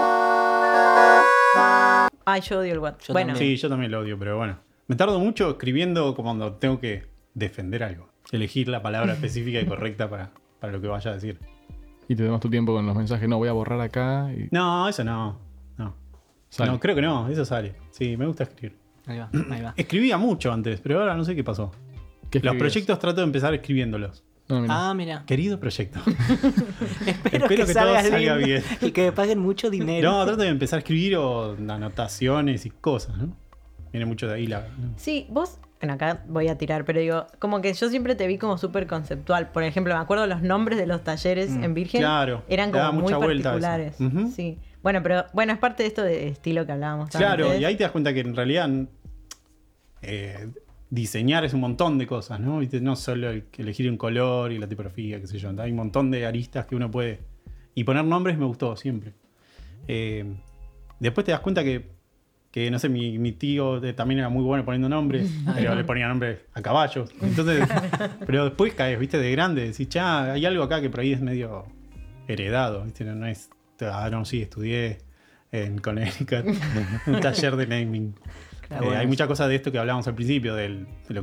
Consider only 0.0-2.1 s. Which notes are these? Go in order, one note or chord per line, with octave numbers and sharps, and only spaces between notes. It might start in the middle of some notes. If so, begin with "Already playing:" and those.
Already playing: A#3 D4 F#4
D5
C#5
C5
B4 C#5
G3 B3 D4